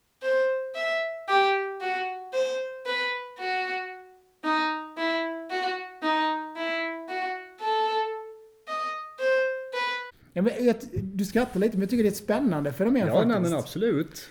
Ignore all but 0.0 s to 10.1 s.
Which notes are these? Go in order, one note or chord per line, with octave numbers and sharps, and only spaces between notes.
C5
E5
G4
F#4
C5
B4
F#4
D#4
E4
F#4
D#4
E4
F#4
A4
D#5
C5
B4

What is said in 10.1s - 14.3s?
Ja, men, jag du skrattar lite men jag tycker det är ett spännande fenomen Ja, faktiskt. nej, men absolut.